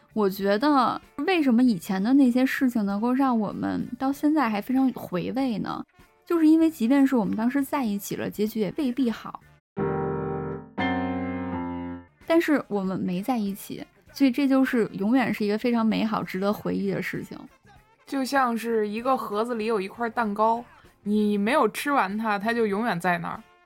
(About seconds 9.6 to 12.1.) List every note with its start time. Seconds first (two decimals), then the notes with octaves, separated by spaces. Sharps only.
9.77 F1 D#3 G3
10.78 F#2 C4 F#5 A6 C7 G7
11.52 F2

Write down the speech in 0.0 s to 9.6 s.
我觉得为什么以前的那些事情能够让我们到现在还非常回味呢？就是因为即便是我们当时在一起了，结局也未必好，